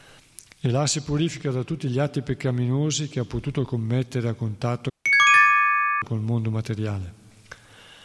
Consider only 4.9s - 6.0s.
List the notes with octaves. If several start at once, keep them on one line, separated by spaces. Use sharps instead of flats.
C#7
G#6
D6
D#7
A6